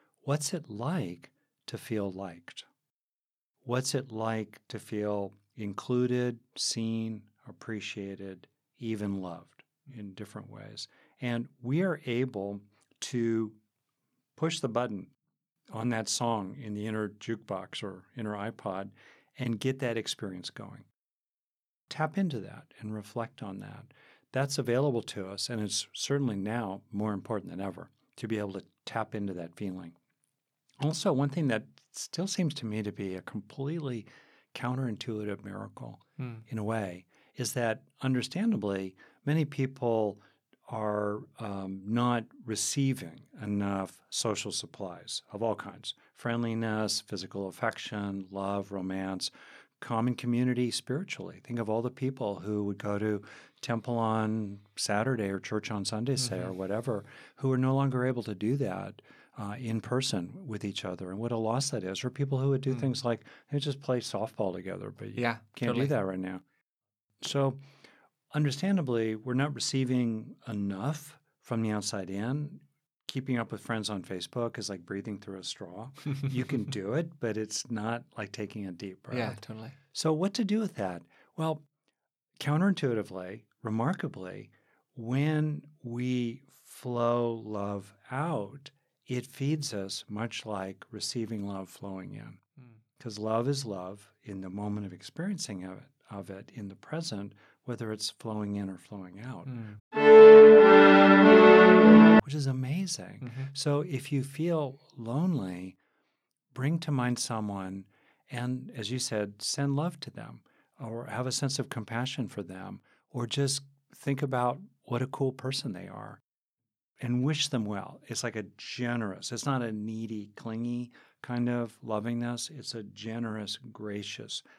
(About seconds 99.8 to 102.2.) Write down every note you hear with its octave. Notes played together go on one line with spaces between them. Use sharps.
D3 A3 D4 A4
G3 D4
F#3 A3 D4
E3 A3 D4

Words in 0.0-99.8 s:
What's it like to feel liked? What's it like to feel included, seen, appreciated, even loved in different ways? And we are able to push the button on that song in the inner jukebox or inner iPod and get that experience going. Tap into that and reflect on that. That's available to us, and it's certainly now more important than ever to be able to tap into that feeling. Also, one thing that still seems to me to be a completely counterintuitive miracle Hmm. in a way is that understandably, many people are um, not receiving enough social supplies of all kinds friendliness, physical affection, love, romance, common community spiritually. Think of all the people who would go to temple on Saturday or church on Sunday, say, or whatever, who are no longer able to do that uh, in person with each other, and what a loss that is. Or people who would do things like they just play softball together, but you Yeah, can't totally. do that right now. So, understandably, we're not receiving enough from the outside in. Keeping up with friends on Facebook is like breathing through a straw. you can do it, but it's not like taking a deep breath. Yeah, totally. So, what to do with that? Well, counterintuitively, remarkably, when we flow love out, it feeds us much like receiving love flowing in. Because love is love in the moment of experiencing of it, of it in the present, whether it's flowing in or flowing out, mm.